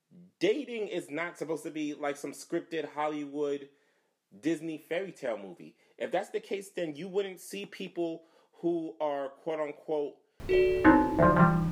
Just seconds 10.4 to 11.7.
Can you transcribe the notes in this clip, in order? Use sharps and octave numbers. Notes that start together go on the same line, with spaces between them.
F#4 A4 D5
B3 C4 D#4 E4 C#5
D2 F3
E3 F3 G3